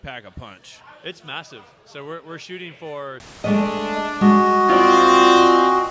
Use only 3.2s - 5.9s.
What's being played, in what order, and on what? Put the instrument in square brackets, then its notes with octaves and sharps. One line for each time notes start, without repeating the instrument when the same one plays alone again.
[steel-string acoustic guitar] G#3 A3 D#5 [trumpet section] D4
[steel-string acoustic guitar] G#3 [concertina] F#4 D#5
[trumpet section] C4 [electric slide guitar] F4 D5
[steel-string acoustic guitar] G#5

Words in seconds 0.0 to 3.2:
pack a punch. It's massive. So we're, we're shooting for